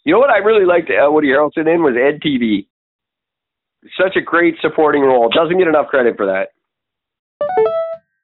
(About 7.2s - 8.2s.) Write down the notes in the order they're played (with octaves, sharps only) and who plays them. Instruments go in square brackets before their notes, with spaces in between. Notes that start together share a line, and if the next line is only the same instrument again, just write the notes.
[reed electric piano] D5
F#5
A4
E5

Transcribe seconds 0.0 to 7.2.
You know what I really liked uh, Woody Harrelson in was Ed TV. Such a great supporting role. Doesn't get enough credit for that.